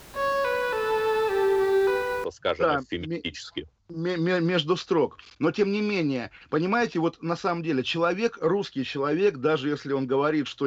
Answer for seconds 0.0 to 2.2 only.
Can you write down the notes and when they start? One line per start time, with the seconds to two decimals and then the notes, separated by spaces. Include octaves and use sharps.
0.16 C#5
0.45 B4
0.73 A4
1.30 G4
1.58 G4
1.87 B4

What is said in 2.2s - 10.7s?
да, но... скажем, да, феминистически между строк. Но тем не менее, понимаете, вот на самом деле человек, русский человек, даже если он говорит, что